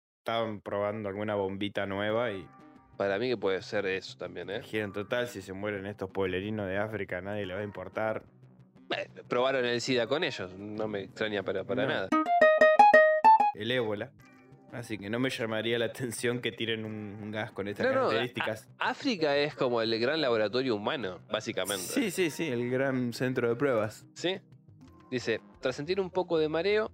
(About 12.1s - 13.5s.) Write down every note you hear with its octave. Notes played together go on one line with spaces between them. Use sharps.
D#4
F5
D#5
D#5
G#5
D#5
A5
G#5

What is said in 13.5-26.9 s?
El ébola. Así que no me llamaría la atención que tiren un, un gas con estas No, no, características. África es como el gran laboratorio humano, básicamente. sí, sí, sí, el gran centro de pruebas. ¿Sí? Dice, tras sentir un poco de mareo,